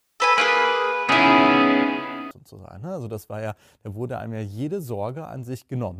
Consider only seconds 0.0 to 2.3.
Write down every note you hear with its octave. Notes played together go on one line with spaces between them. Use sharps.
A4 B4 G#5
A#3 F4 G#4 B4
B3 C#4 D#4 E4 G#4